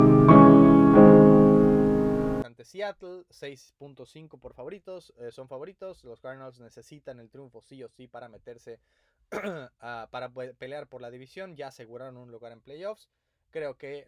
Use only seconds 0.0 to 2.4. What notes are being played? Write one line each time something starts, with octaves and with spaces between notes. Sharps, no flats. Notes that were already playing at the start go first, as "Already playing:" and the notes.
Already playing: C3 D#3 G#3 D6
E3 G#3 C#4 C#6
D#3 G#3 C4